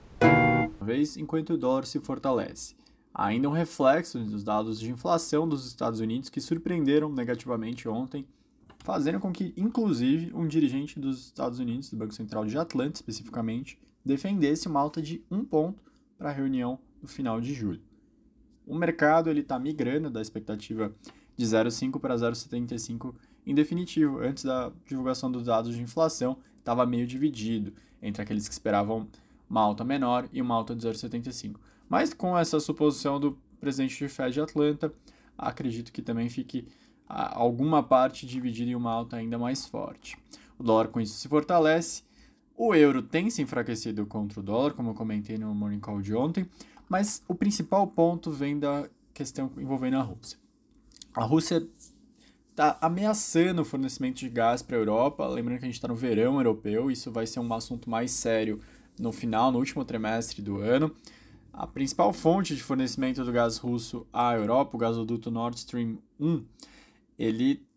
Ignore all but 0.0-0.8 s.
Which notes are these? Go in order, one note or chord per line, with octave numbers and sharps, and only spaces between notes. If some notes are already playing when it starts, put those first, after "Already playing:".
D#2 B2 D3 E4 B4 F5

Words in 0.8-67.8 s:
vez, enquanto o dólar se fortalece. Ainda um reflexo dos dados de inflação dos Estados Unidos que surpreenderam negativamente ontem, fazendo com que, inclusive, um dirigente dos Estados Unidos, do Banco Central de Atlanta especificamente, defendesse uma alta de um ponto para a reunião no final de julho. O mercado está migrando da expectativa de 0,5 para 0,75 em definitivo. Antes da divulgação dos dados de inflação, estava meio dividido entre aqueles que esperavam uma alta menor e uma alta de 0,75. Mas com essa suposição do presidente de Fed de Atlanta, acredito que também fique alguma parte dividida em uma alta ainda mais forte. O dólar com isso se fortalece. O euro tem se enfraquecido contra o dólar, como eu comentei no Morning Call de ontem, mas o principal ponto vem da questão envolvendo a Rússia. A Rússia está ameaçando o fornecimento de gás para a Europa. Lembrando que a gente está no verão europeu, isso vai ser um assunto mais sério no final, no último trimestre do ano. A principal fonte de fornecimento do gás russo à Europa, o gasoduto Nord Stream 1, ele